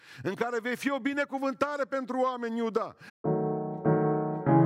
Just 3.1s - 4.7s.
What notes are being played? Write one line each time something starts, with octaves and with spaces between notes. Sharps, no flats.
D#3 F#3 A3
D#3 F#3 A3
C#3 E3 G#3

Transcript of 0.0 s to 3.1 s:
în care vei fi o binecuvântare pentru oameni, Iuda.